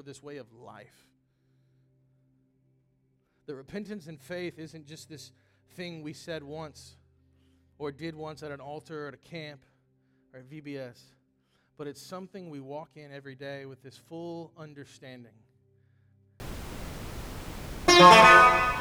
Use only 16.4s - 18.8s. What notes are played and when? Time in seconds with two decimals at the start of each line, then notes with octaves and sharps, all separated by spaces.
17.88 F4
17.99 F3
18.11 A3
18.22 B3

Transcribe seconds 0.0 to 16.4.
this way of life? That repentance and faith isn't just this thing we said once or did once at an altar or at a camp or at VBS, but it's something we walk in every day with this full understanding